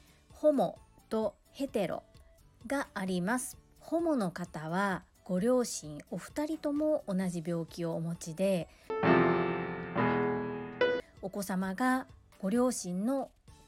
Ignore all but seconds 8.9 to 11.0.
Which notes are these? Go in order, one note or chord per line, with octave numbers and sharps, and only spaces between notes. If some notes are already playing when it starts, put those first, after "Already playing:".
Already playing: A4
E2 C3 F3
E2 B2 G#3
B4